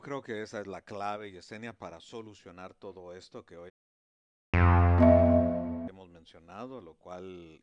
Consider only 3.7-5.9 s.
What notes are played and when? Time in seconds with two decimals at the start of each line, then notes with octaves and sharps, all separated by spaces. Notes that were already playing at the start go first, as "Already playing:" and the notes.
4.54 F2
4.98 B3 D#5 E5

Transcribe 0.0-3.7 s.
creo que esa es la clave, Yesenia, para solucionar todo esto que hoy